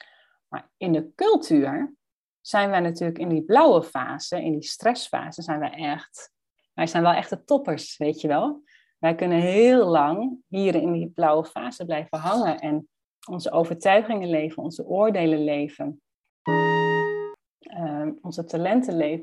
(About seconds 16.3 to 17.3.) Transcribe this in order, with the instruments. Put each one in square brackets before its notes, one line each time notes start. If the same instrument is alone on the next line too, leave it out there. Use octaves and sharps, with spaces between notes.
[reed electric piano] E3 D4 [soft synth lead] G#4 [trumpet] A#5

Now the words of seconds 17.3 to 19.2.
ehm, onze talenten leven.